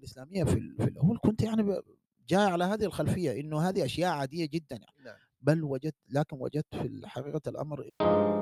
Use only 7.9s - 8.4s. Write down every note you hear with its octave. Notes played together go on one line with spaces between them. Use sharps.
G2 F3 G#3 D#4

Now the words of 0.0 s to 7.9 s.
الإسلامية في ال في الأول كنت يعني ب جاي على هذه الخلفية إنه هذه أشياء عادية جدًا يعني. نعم. بل وجدت لكن وجدت في حقيقة الأمر